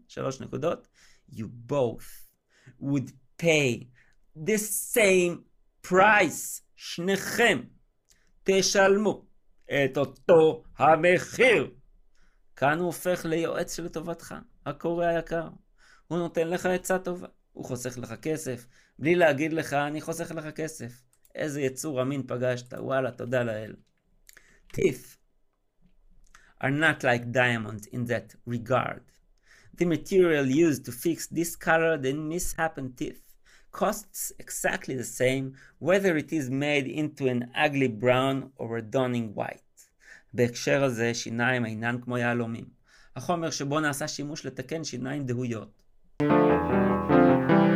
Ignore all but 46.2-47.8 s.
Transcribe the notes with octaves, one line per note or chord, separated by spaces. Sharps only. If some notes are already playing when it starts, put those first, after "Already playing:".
Already playing: D3
F3 A3 D4
E2
B2 G3
E2
D3 F3 C4 F4
C3
E3 G3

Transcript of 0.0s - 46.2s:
שלוש נקודות. You both would pay the same price. שניכם תשלמו את אותו המחיר. כאן הוא הופך ליועץ שלטובתך, הקורא היקר. הוא נותן לך עצה טובה, הוא חוסך לך כסף, בלי להגיד לך, אני חוסך לך כסף. איזה יצור אמין פגשת, וואלה, תודה לאל. Teeth are not like diamonds in that regard. The material used to fix discolored and misshapen teeth costs exactly the same whether it is made into an ugly brown or a dawning white. בהקשר הזה, שיניים אינן כמו יהלומים. החומר שבו נעשה שימוש לתקן שיניים דהויות